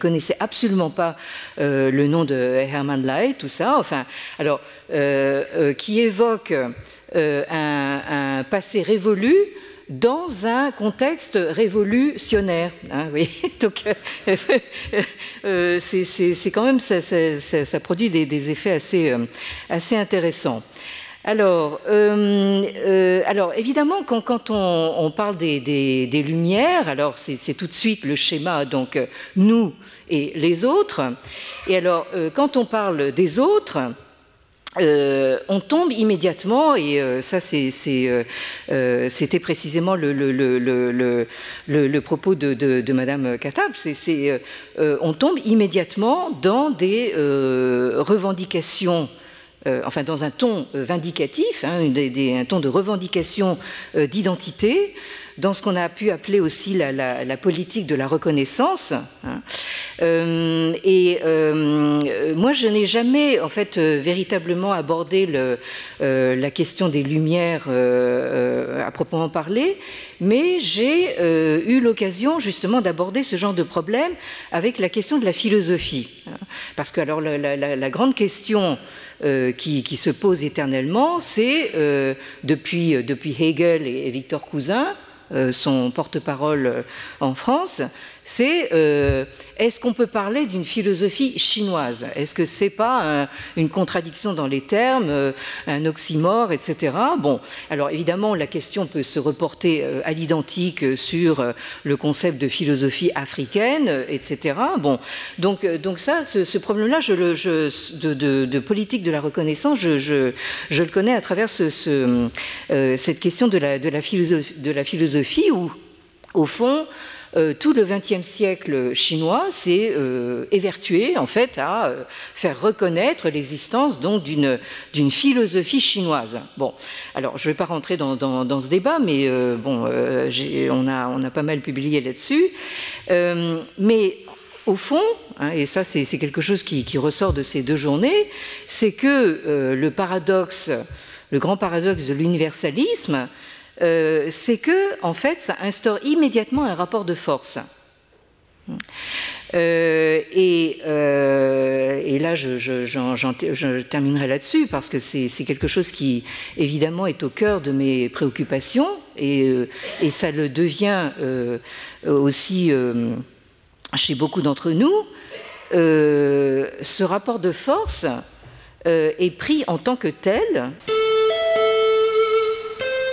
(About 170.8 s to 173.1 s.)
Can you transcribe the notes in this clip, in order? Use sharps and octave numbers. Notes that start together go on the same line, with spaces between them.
A4
E5
A4
C5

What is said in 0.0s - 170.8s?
connaissais absolument pas euh, le nom de Hermann Lai, tout ça, enfin, alors, euh, qui évoque un, passé révolu dans un contexte révolutionnaire. Hein, oui. Donc, c'est quand même, ça, ça, produit des, des effets assez, assez intéressants. Alors, euh, euh, alors évidemment, quand, on, parle des, lumières, alors c'est tout de suite le schéma, donc nous et les autres. Et alors, euh, quand on parle des autres, on tombe immédiatement, et ça c'était précisément le, propos de, de, Madame Katab, on tombe immédiatement dans des revendications euh, enfin dans un ton euh, vindicatif, hein, un ton de revendication euh, d'identité, dans ce qu'on a pu appeler aussi la, politique de la reconnaissance. Hein. et moi, je n'ai jamais, en fait, véritablement abordé la question des lumières à proprement parler, mais j'ai eu l'occasion justement d'aborder ce genre de problème avec la question de la philosophie. Hein. Parce que alors la grande question euh, qui, se pose éternellement, c'est euh, euh, depuis, Hegel et, Victor Cousin, son porte-parole en France, c'est euh, est-ce qu'on peut parler d'une philosophie chinoise? Est-ce que c'est pas une contradiction dans les termes, euh, un oxymore, etc. Bon, alors évidemment, la question peut se reporter euh, à l'identique sur le concept de philosophie africaine, etc. Bon, donc, donc ça, ce, problème-là, je, de, politique de la reconnaissance, je, le connais à travers ce, cette question de la philosophie, de la philosophie où, au fond, euh, tout le XXe siècle chinois s'est euh, évertué en fait à euh, faire reconnaître l'existence donc d'une philosophie chinoise. Bon, alors je ne vais pas rentrer dans, ce débat, mais bon, on a on a pas mal publié là-dessus, mais au fond, hein, et ça c'est quelque chose qui, qui, ressort de ces deux journées, c'est que le paradoxe, le grand paradoxe de l'universalisme, euh, c'est que, en fait, ça instaure immédiatement un rapport de force. Euh, euh, et, là, je, terminerai là-dessus parce que c'est quelque chose qui, évidemment, est au cœur de mes préoccupations et, et ça le devient aussi chez beaucoup d'entre nous. ce rapport de force, euh, est pris en tant que tel